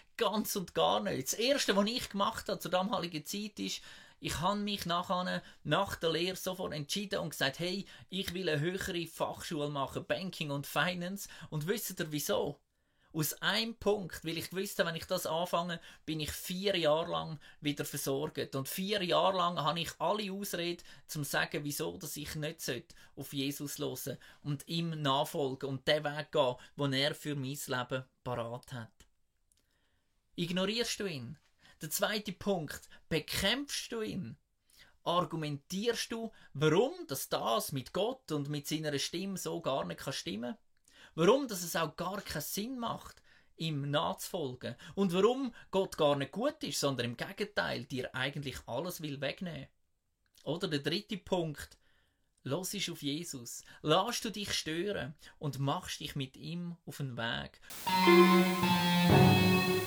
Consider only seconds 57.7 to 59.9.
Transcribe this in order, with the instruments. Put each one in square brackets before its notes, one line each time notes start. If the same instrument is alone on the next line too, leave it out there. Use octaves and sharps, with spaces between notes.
[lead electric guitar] F#3 A#5
[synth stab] F4 C6
[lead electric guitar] F3 A5
[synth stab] G#2 C#3 F#3 [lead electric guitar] F#4